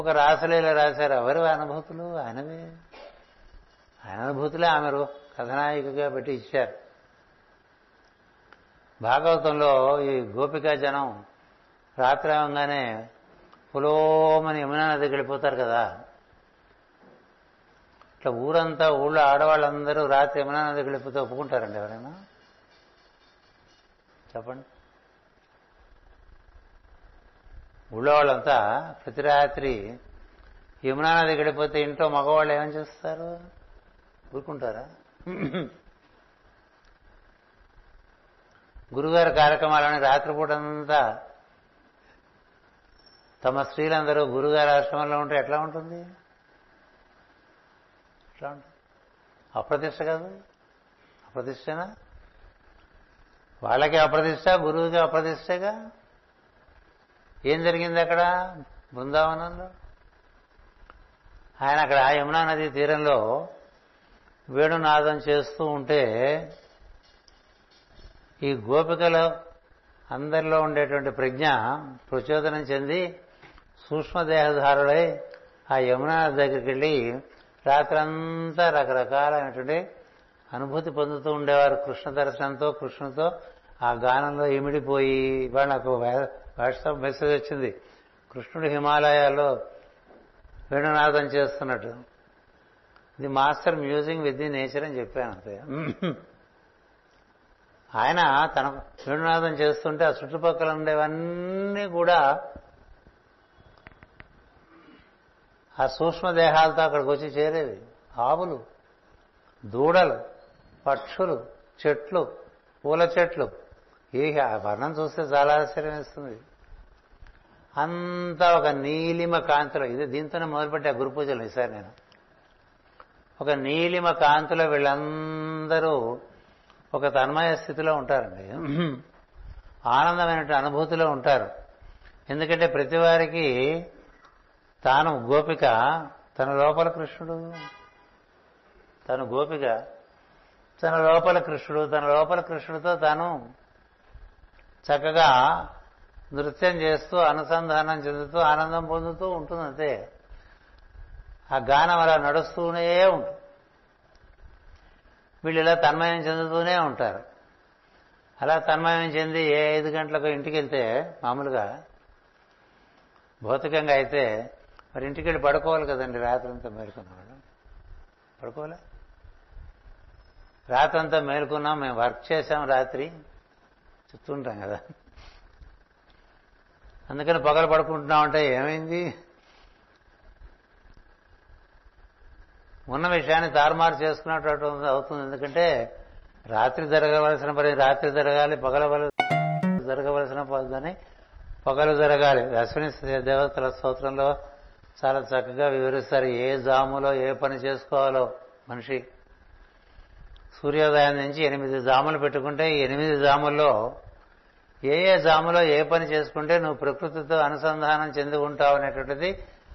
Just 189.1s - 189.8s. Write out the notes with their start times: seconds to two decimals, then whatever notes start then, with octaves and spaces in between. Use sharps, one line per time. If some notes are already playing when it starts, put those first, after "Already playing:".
189.20 F#5
189.30 D#3 F5
189.63 F#3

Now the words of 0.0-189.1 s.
ఒక రాసలీల రాశారు. ఎవరి అనుభూతులు ఆయనవే. ఆయన అనుభూతులే ఆమె కథనాయికగా పెట్టి ఇచ్చారు. భాగవతంలో ఈ గోపికా జనం రాత్రి అవగానే పులోమని యమునా నదికి వెళ్ళిపోతారు కదా. ఇట్లా ఊరంతా ఊళ్ళో ఆడవాళ్ళందరూ రాత్రి యమునా నదికి వెళ్ళిపోతే ఒప్పుకుంటారండి ఎవరైనా? చెప్పండి. ఊళ్ళో వాళ్ళంతా ప్రతి రాత్రి యమునా నదికి వెళ్ళిపోతే ఇంట్లో మగవాళ్ళు ఏమని చేస్తారు? ఊరుకుంటారా? గురుగారి కార్యక్రమాలని రాత్రిపూట అంతా తమ స్త్రీలందరూ గురుగారి ఆశ్రమంలో ఉంటే ఎట్లా ఉంటుంది? ఎట్లా ఉంటుంది? అప్రతిష్ట కాదు? అప్రతిష్టనా? వాళ్ళకి అప్రతిష్ట గురువుకి అప్రతిష్టగా? ఏం జరిగింది అక్కడ? బృందావనంలో? ఆయన అక్కడ యమునా నది తీరంలో వేణునాదం చేస్తూ ఉంటే ఈ గోపికలో అందరిలో ఉండేటువంటి ప్రజ్ఞ ప్రచోదనం చెంది సూక్ష్మదేహధారుడై ఆ యమునా దగ్గరికి వెళ్ళి రాత్రంతా రకరకాలైనటువంటి అనుభూతి పొందుతూ ఉండేవారు. కృష్ణ దర్శనంతో కృష్ణతో ఆ గానంలో ఇమిడిపోయి వాళ్ళు నాకు వాట్సాప్ మెసేజ్ వచ్చింది. కృష్ణుడు హిమాలయాల్లో వేణునాదం చేస్తున్నట్టు. The master musing with the nature అని చెప్పాను అంతే. ఆయన తన వేణునాదం చేస్తుంటే ఆ చుట్టుపక్కల ఉండేవన్నీ కూడా ఆ సూక్ష్మదేహాలతో అక్కడికి వచ్చి చేరేవి. ఆవులు దూడలు పక్షులు చెట్లు పూల చెట్లు. ఈ వర్ణం చూస్తే చాలా ఆశ్చర్యం ఇస్తుంది అంతా ఒక నీలిమ కాంతిలో ఇది దీంతోనే మొదలుపెట్టే గురు పూజలు ఈసారి నేను. ఒక నీలిమ కాంతిలో వీళ్ళందరూ ఒక తన్మయ స్థితిలో ఉంటారండి. ఆనందమైన అనుభూతిలో ఉంటారు. ఎందుకంటే ప్రతి వారికి తాను గోపిక తన లోపల కృష్ణుడు తను గోపిక తన లోపల కృష్ణుడు తన లోపల కృష్ణుడితో తాను చక్కగా నృత్యం చేస్తూ అనుసంధానం చెందుతూ ఆనందం పొందుతూ ఉంటుంది అంతే. ఆ గానం అలా నడుస్తూనే ఉంటుంది. వీళ్ళు ఇలా తన్మయం చెందుతూనే ఉంటారు. అలా తన్మయం చెంది ఏ ఐదు గంటలకు ఇంటికి వెళ్తే మామూలుగా భౌతికంగా అయితే మరి ఇంటికి వెళ్ళి పడుకోవాలి కదండి రాత్రంతా మేలుకున్నవాళ్ళు పడుకోలే రాత్రంతా మేలుకున్నాం మేము వర్క్ చేసాం రాత్రి. చెప్తుంటాం కదా. అందుకని పగలు పడుకుంటున్నామంటే ఏమైంది? ఉన్న విషయాన్ని తారుమారు చేసుకున్నట్టు అవుతుంది. ఎందుకంటే రాత్రి జరగవలసిన పని రాత్రి జరగాలి పగల